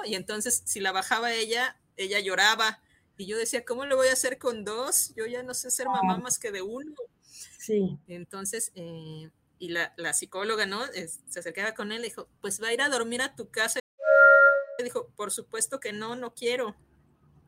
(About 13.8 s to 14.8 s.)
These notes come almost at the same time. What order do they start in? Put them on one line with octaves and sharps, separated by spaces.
C#5 D#5 F6